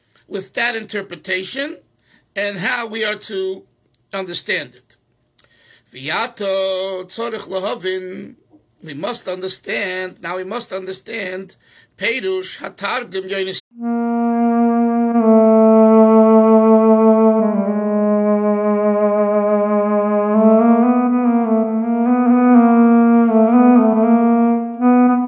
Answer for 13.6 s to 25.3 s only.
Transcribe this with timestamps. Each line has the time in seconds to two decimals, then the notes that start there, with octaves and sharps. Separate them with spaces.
13.74 A#3
15.13 A#3
15.21 A3
17.41 G#3
17.54 G3
17.68 G#3
20.35 A3
20.61 A#3
20.85 B3
21.09 B3
21.27 A#3
21.45 A3
21.64 A3
21.83 A#3
22.07 B3
22.27 A#3
22.32 B3
22.56 A#3
23.30 A3
23.48 A#3
23.54 B3
23.79 A3
23.94 A3
24.03 A#3
24.76 B3
25.08 B3